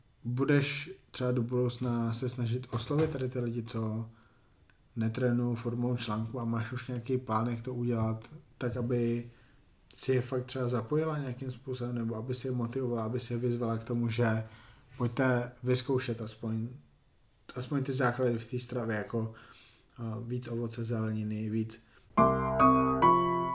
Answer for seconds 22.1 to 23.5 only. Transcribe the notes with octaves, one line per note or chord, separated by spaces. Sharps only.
C2 C6 D6
C3 C#6 D#6
F3 B5 C#6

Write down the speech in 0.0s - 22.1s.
Budeš třeba do budoucna se snažit oslovit tady ty lidi, co netrénují formou článku a máš už nějaký plán, jak to udělat, tak aby si je fakt třeba zapojila nějakým způsobem, nebo aby si je motivovala, aby si je vyzvala k tomu, že pojďte vyzkoušet aspoň, aspoň ty základy v té stravě, jako víc ovoce, zeleniny, víc